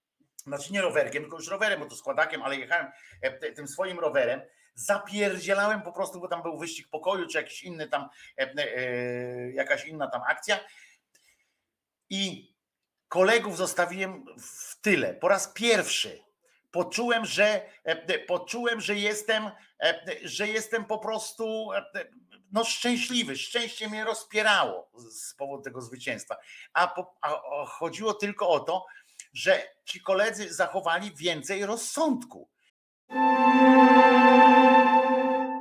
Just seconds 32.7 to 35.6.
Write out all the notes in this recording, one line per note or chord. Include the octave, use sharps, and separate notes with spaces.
B3 C4 A5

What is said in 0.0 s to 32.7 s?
znaczy nie rowerkiem, tylko już rowerem, bo to składakiem, ale jechałem e, tym swoim rowerem, zapierdzielałem po prostu, bo tam był wyścig pokoju, czy jakiś inny tam, e, e, jakaś inna tam akcja i kolegów zostawiłem w tyle. Po raz pierwszy poczułem, że e, poczułem, że jestem, e, że jestem po prostu e, no szczęśliwy. Szczęście mnie rozpierało z powodu tego zwycięstwa. A, po, a chodziło tylko o to, że ci koledzy zachowali więcej rozsądku.